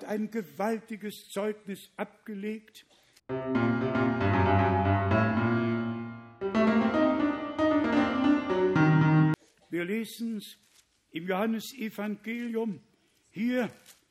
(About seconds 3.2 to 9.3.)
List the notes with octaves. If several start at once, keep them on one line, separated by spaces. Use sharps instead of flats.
C3
A#2
C3
A#2
G2
F#2
G2
F#2
G2
A2
A#2
G3
A3
A#3
C4
D#4
D4
D#4
D4
A#3
D4
C4
D4
F#3
D#3
D#3